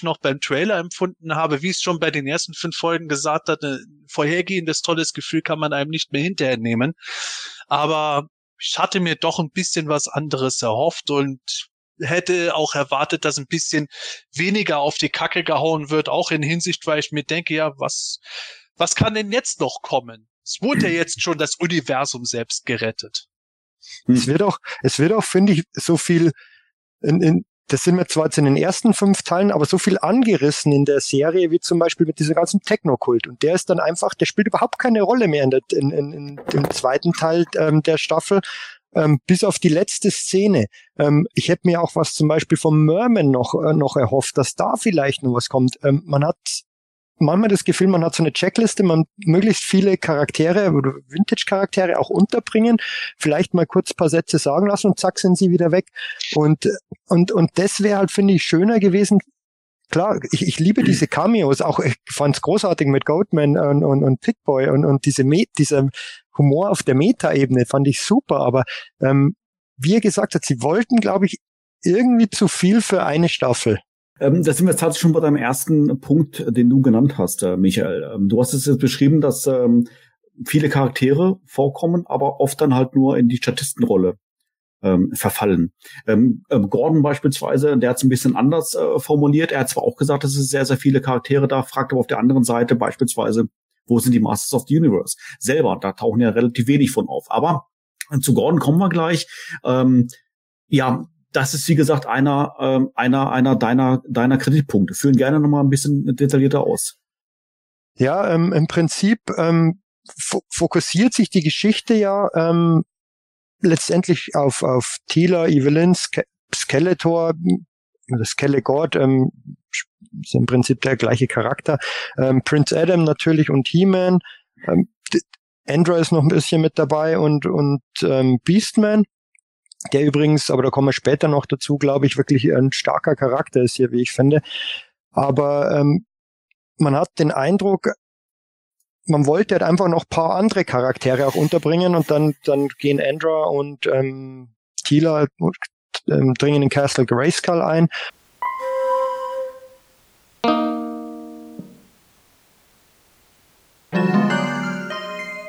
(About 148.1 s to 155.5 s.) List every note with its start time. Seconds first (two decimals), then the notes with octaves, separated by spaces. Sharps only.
148.42 B5 C6
148.60 C5
150.44 A#3 D#4
153.92 D3 F3 G3 F4 F#4 E7
154.14 G#3 B3 F4
154.30 F#3 G#4 D5 F#6 G6 C7
154.63 F6
154.90 D#5 C6
155.19 C7